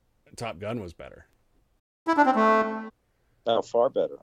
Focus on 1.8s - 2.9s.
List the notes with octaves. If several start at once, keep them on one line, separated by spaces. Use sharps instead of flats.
E4
D4
C4
A3